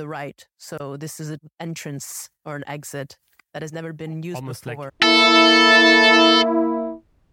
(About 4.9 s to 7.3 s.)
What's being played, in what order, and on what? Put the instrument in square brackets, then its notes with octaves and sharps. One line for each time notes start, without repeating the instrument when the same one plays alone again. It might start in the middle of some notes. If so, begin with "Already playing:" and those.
[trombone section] A#3 E4 [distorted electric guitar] A4